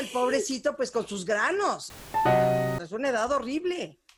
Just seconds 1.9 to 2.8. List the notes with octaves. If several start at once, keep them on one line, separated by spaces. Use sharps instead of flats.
A5
C3 F#3 D#5 F#5